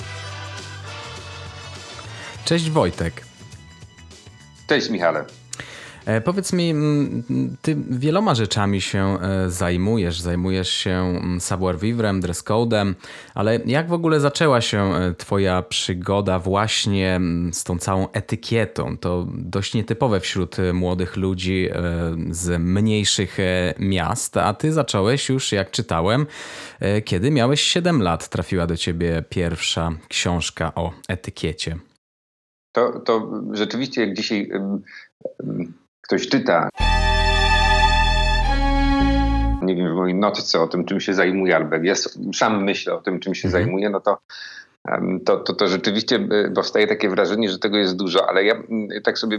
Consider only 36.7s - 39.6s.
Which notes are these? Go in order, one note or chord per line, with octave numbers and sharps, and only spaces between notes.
E1 G4 D#5 A5
C#4 G#5
A1